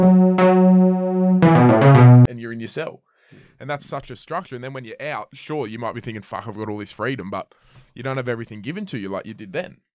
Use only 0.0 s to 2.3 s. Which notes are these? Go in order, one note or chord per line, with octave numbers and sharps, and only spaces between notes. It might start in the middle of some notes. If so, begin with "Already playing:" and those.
Already playing: F#3
F#3
E3
B2
A2
C#3
B2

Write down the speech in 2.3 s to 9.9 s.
and you're in your cell. Hmm. And that's such a structure. And then when you're out, sure, you might be thinking, fuck, I've got all this freedom, but you don't have everything given to you like you did then.